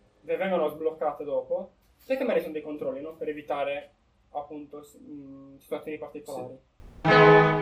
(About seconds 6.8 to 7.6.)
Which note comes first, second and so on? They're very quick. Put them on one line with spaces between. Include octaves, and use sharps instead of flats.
D#3 G#3 B3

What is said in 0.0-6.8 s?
ve- vengano sbloccate dopo, perché magari sono dei controlli, no? Per evitare appunto mh, situazioni particolari.